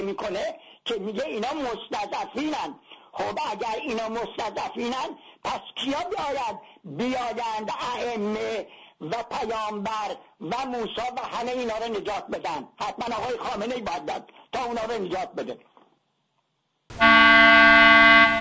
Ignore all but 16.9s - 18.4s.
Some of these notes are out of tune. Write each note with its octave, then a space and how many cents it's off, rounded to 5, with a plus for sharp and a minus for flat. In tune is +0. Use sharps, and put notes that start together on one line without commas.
A3 +45 D4 -5